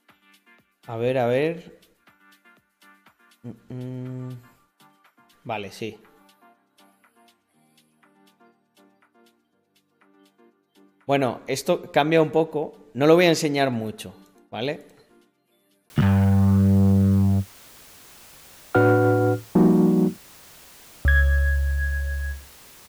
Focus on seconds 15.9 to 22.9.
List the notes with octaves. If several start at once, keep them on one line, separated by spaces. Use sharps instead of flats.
D2 G2
A2 D4 F#4 B4 F#5 F6
F3 G3 A#3 D#4 F#4
C#2 G#6